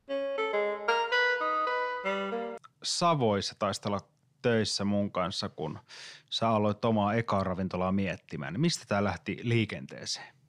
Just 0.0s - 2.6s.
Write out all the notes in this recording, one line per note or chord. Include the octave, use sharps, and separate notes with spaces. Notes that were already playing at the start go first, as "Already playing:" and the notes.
C#4
A4
G#3
A#4
B4
D#4
B4
G3
A#3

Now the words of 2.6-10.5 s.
Savoissa taistella töissä mun kanssa, kun sä aloit omaa ekaa ravintolaa miettimään. Mistä tämä lähti liikenteeseen?